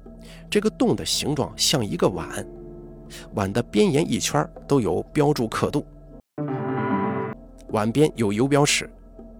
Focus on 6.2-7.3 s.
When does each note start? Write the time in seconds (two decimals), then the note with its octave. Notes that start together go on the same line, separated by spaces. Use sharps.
6.38 D3
6.48 C3
6.58 A2
6.68 C3
6.77 A2
6.91 G2
7.04 A2